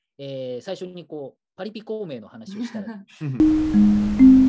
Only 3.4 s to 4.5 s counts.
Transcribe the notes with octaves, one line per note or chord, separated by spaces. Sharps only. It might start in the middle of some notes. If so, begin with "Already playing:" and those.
Already playing: D#4
G#3
C4